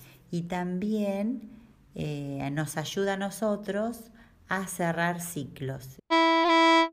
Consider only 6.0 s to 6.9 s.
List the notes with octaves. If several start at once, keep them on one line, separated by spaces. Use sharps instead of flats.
E4
F4
E4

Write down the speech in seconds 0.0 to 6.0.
y también eh, nos ayuda a nosotros a cerrar ciclos.